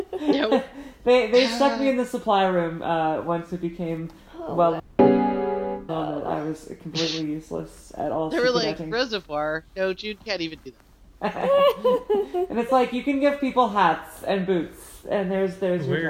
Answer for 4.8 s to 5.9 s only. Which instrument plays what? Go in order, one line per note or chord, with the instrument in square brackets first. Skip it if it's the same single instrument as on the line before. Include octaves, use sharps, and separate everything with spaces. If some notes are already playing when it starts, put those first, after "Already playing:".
[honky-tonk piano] G3 B3 C#4 G#4